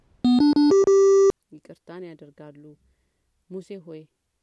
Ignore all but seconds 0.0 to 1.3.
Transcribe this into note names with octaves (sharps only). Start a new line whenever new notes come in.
B3
D4
D4
G4
G4